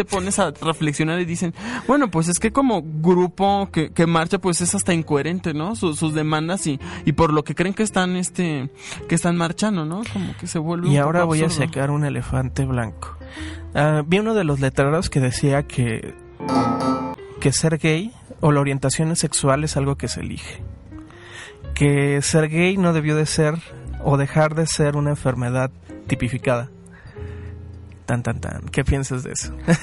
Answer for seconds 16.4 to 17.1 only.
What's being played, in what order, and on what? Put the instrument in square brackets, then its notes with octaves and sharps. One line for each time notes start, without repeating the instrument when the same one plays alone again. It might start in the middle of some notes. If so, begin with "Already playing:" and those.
Already playing: [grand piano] F2 D3 A3 C4
[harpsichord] C3
A#2
C3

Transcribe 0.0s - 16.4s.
pones a reflexionar y dicen, bueno, pues es que como grupo que, que, marcha pues es hasta incoherente, ¿no? Sus, sus, demandas y, y por lo que creen que están este que están marchando, ¿no? Como que se vuelve Y ahora voy absurdo. a sacar un elefante blanco. Uh, vi uno de los letreros que decía que